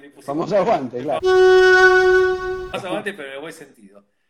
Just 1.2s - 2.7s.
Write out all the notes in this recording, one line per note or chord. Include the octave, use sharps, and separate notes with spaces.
F#4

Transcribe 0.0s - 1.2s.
Le pusimos, famoso aguante, claro.